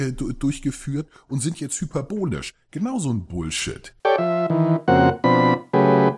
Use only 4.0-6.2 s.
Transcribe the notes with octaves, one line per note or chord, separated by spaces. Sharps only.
G4 A4 C#5 D5 G5
F3 E5
D#3 E3
F2 C#3 A#3 C4 F#4 F#5
B2 F3 C4 D4 B5
C#3 F#3 A3 G4 G#4 B4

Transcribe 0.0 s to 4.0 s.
äh, du, durchgeführt und sind jetzt hyperbolisch. Genau so ein Bullshit.